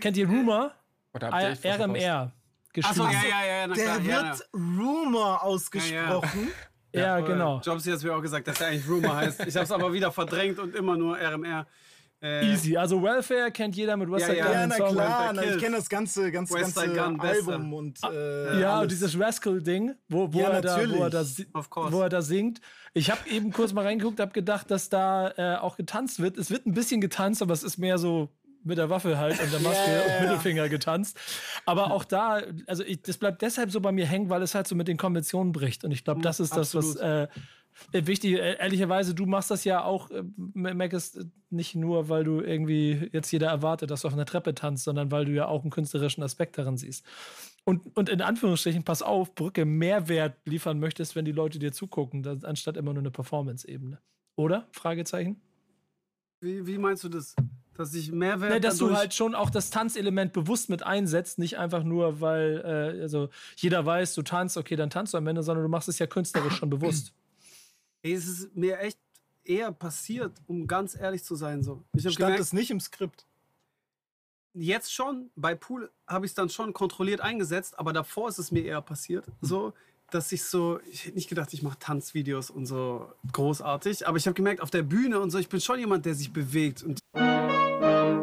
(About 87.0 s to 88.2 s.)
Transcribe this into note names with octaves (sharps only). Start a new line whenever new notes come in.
D#3 B3 D#4 F#5
C#5
D#3 G#3 D#4 D#5